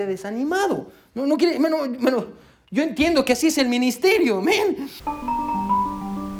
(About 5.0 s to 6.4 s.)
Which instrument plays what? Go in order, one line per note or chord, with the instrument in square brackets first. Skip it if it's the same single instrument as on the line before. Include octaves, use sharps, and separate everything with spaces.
[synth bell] D4 [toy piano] A5
[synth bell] B3
[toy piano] A#5
[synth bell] D4
[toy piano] A#5
[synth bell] G3
[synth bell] G3 [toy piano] B5
[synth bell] D4
G3
D4